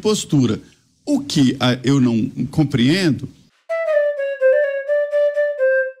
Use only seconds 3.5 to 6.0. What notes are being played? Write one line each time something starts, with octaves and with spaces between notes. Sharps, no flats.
E5
D#5
D5
C#5
C5
D5
C#5
D5
D5
D5
C5